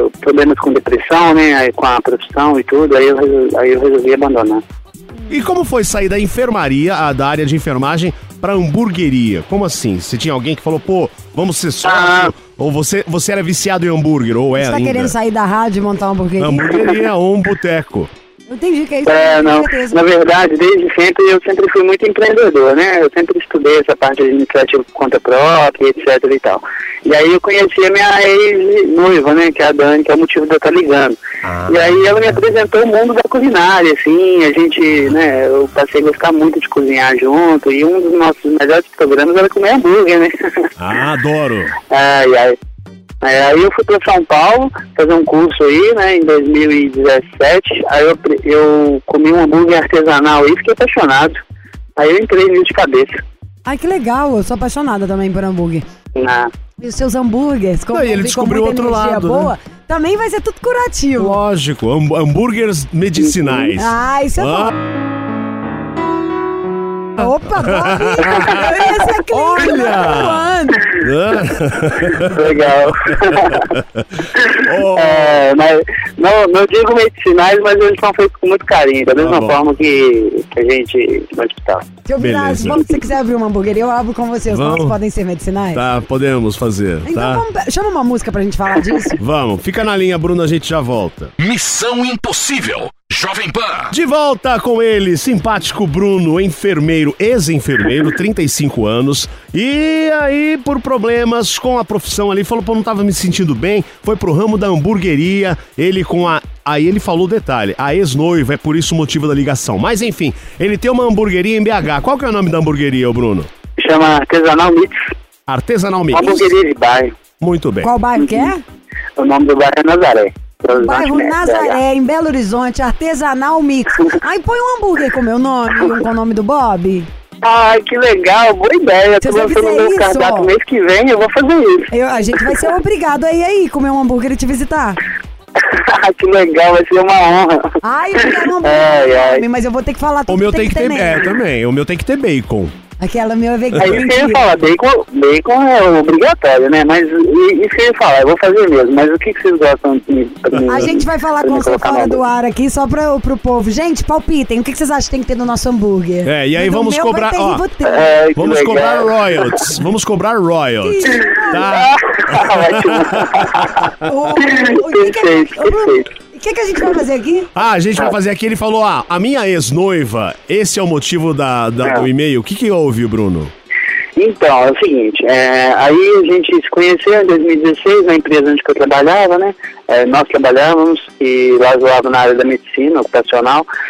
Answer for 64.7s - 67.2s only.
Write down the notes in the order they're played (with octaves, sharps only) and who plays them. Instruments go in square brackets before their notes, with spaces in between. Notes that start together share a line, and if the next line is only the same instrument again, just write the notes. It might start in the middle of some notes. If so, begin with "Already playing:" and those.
Already playing: [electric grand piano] A1 [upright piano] D#4
[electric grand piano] C#4
A3
D#2
[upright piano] E4 [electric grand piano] F#4
[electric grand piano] F#4
F#3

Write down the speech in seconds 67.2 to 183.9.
bom. Opa, Bob. Eu ia ser cliente Olha! do ano. Legal. Oh, É, mas, não, não digo medicinais, mas eles são feitos com muito carinho, da mesma bom. forma que, que a gente no hospital. Se eu virar, Beleza. vamos, se você quiser abrir uma hamburgueria, eu abro com você. Os Vamos. nossos podem ser medicinais? tá, podemos fazer, Então tá? vamos, chama uma música pra gente falar disso. Vamos, fica na linha, Bruno, a gente já volta. Missão Impossível. Jovem Pan. De volta com ele, simpático Bruno, enfermeiro, ex-enfermeiro, 35 anos. E aí, por problemas com a profissão ali, falou, pô, não tava me sentindo bem, foi pro ramo da hamburgueria, ele com a. Aí ele falou o detalhe, a ex-noiva, é por isso o motivo da ligação. Mas enfim, ele tem uma hamburgueria em BH. Qual que é o nome da hamburgueria, Bruno? Chama Artesanal Mix, Artesanal uma Mix. hamburgueria de bairro. Muito bem. Qual bairro que é? O nome do bairro é Nazaré. Bairro Nazaré, em Belo Horizonte, artesanal mix. Aí põe um hambúrguer com meu nome, com o nome do Bob. Ai, que legal, boa ideia. Se Tô você lançando fizer meu isso, cardápio ó. mês que vem, eu vou fazer isso. Eu- a gente vai ser obrigado a ir aí comer um hambúrguer e te visitar. que legal, vai ser uma honra. Ai, eu quero um hambúrguer Ai, ai. mas eu vou ter que falar tudo O meu tem que ter. mesmo. É, também. O meu tem que ter bacon. Aquela meu é Aí vegana. isso que eu ia falar, bacon, bacon é obrigatório, né? Mas e- isso que eu ia falar, eu vou fazer mesmo. Mas o que, que vocês gostam de mim- A gente vai falar com você fora do ar aqui, só pra, pro povo. Gente, palpitem. O que que vocês acham que tem que ter no nosso hambúrguer? É, e aí No vamos cobrar- ó. É, Vamos legal. cobrar royalties. Vamos cobrar royalties. Tá? O- o- o que que- Perfeito, ô, Bruno, perfeito. O que, que a gente vai fazer aqui? Ah, a gente vai fazer aqui. Ele falou: ah, a minha ex-noiva, esse é o motivo da, da- É. do e-mail. O que, que houve, Bruno? Então, é o seguinte, é, aí a gente se conheceu em 2016 na empresa onde que eu trabalhava, né? É, nós trabalhávamos e lá atuava na área da medicina ocupacional.